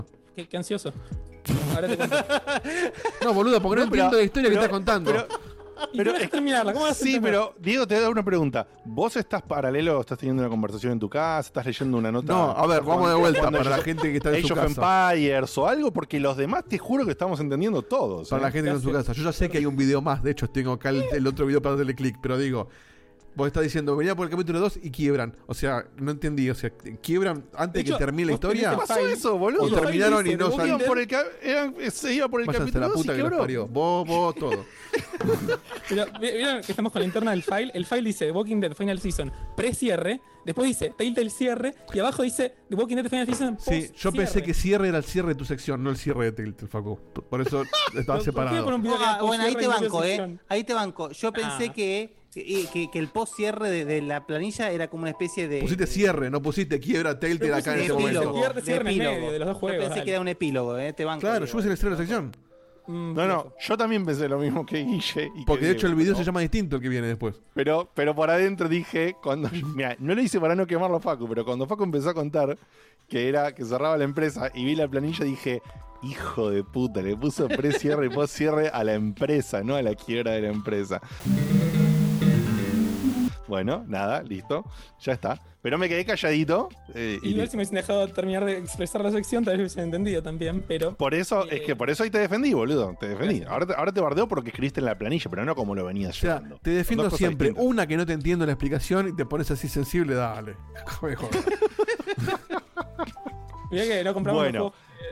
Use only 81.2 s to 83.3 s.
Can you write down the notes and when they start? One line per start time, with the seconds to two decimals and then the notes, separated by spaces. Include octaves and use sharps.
81.25 C3 G3
81.37 D3
81.49 D#3 G3
81.61 E3
81.73 D#3 G#3
81.97 G#3
82.21 D#3 G3
82.33 A#2
82.46 G#2 A3
82.57 G2
82.70 A3
83.02 C4
83.10 B3